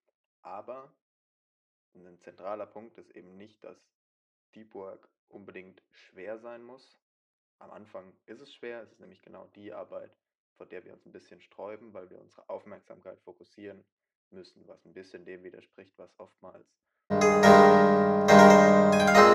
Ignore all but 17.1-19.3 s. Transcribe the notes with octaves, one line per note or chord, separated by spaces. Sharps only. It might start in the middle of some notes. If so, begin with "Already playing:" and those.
Already playing: G2 D#3 G#3
G#4
G2 D#3 G#3 A#4
G2 D#3 G#3 C5
A#4
C5
G#5
G5
F5
A#2 G#3 C4 D#5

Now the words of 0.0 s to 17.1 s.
Aber ein zentraler Punkt ist eben nicht, dass Deep Work unbedingt schwer sein muss. Am Anfang ist es schwer, es ist nämlich genau die Arbeit, vor der wir uns ein bisschen sträuben, weil wir unsere Aufmerksamkeit fokussieren müssen, was ein bisschen dem widerspricht, was oftmals